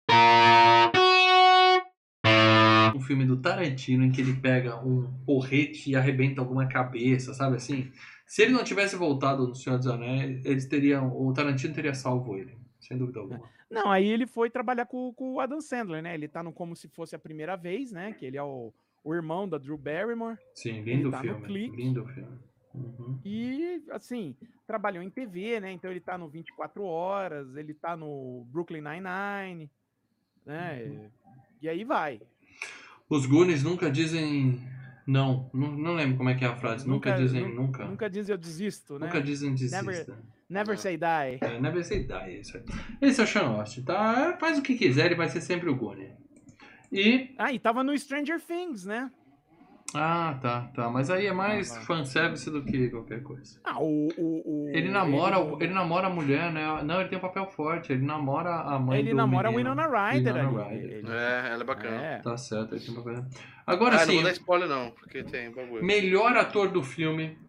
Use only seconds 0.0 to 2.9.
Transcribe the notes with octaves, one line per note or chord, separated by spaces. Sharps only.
F4 A#4
F#4
A2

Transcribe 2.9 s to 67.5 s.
um filme do Tarantino em que ele pega um porrete e arrebenta alguma cabeça, sabe assim? Se ele não tivesse voltado no Senhor dos Anéis, eles teriam, o Tarantino teria salvo ele, sem dúvida alguma. Não, aí ele foi trabalhar com, com o Adam Sandler, né? Ele tá no Como Se Fosse a Primeira Vez, né? Que ele é o, o irmão da Drew Barrymore. Sim, lindo tá filme. Lindo filme. Uhum. E, assim, trabalhou em TV, né? Então ele tá no 24 Horas, ele tá no Brooklyn Nine-Nine, né? Uhum. E aí vai. Os Goonies nunca dizem não. Não, não lembro como é que é a frase. Nunca, Nunca- dizem nu- nunca. Nunca diz eu desisto, né? Nunca dizem desista. Never say die. É, never say die, é isso aí. Esse é o Sean tá? Faz o que quiser, ele vai ser sempre o Goonie. E Ah, e tava no Stranger Things, né? Ah, tá, tá. Mas aí é mais Ah, fanservice do que qualquer coisa. Ah, o. o, o Ele namora, ele, ele namora a mulher, né? Não, ele tem um papel forte. Ele namora a mãe ele do namora a. Winona Ryder Winona ali. Ryder. Ele- É, ela é bacana. é. Tá certo, ele tem um papel. Agora ah, não sim, vou dar spoiler não, porque tem bagulho. melhor ator do filme,